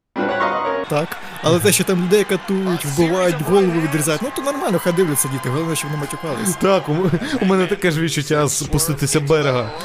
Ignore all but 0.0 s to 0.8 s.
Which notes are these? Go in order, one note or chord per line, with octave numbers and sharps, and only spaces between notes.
G3 C4 D4 F4 F#4 B4
B4 C#5 F#5 B5
D#5 F5 A#5 C6 C#6
C#4 A#4 C#5